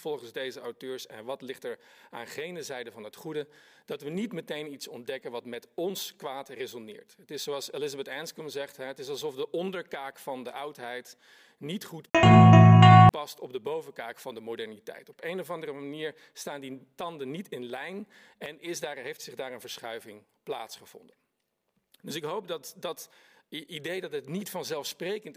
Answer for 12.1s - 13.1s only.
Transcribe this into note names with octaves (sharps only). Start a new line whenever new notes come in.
E4
A2 E3 A3 F#4
E4
F#4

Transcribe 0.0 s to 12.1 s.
volgens deze auteurs en wat ligt er aan gene zijde van het goede, dat we niet meteen iets ontdekken wat met ons kwaad resoneert. Het is zoals Elizabeth Anscombe zegt, het is alsof de onderkaak van de oudheid niet goed